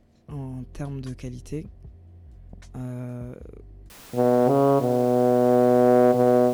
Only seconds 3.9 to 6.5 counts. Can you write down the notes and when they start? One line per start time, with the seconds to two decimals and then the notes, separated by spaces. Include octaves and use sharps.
4.14 B2
4.48 C#3
4.81 B2
6.14 B2